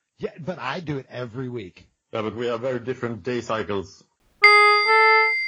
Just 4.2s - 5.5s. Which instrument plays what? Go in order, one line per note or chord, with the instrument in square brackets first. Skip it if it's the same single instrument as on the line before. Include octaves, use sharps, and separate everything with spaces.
[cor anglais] G#4 [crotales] C7
[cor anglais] A4